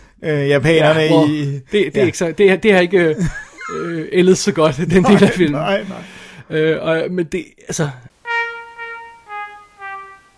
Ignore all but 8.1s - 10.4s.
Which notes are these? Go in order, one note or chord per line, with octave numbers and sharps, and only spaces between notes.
A#4
A#4
G#4
G4